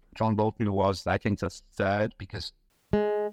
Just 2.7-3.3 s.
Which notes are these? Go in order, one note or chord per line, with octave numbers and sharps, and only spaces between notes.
G#3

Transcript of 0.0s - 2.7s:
John Bolton was, I think, the third because.